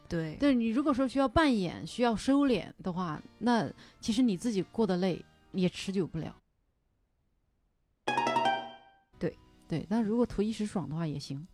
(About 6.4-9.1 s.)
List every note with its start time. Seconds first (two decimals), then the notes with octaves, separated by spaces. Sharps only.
8.08 G#5
8.17 A#5
8.27 E5
8.36 A#5
8.45 G5